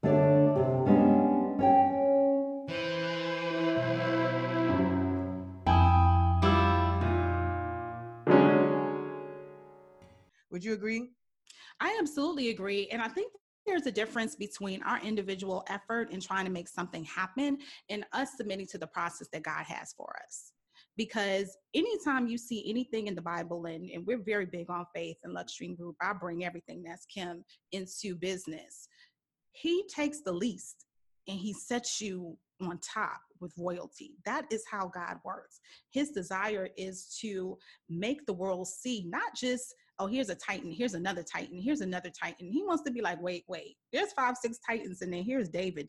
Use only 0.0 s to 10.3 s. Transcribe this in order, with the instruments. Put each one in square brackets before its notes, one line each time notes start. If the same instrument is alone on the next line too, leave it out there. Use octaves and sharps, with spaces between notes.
[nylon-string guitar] D3 A3 D4 A4 C#5 D5
C3 G4
G3 G#3 B3 C#4 D4
C#4 C#5 G5
[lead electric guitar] E3 [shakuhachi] C5
[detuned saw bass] E4
[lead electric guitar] B1
[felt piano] F#2 F#3
[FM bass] F2 [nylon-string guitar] E4 [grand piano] G5 G#5 D#6
[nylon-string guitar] G3 E4 F4 [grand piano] D6 E6
[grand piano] A#2 [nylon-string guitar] D#4
[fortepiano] D3 F#3 G#3 C#4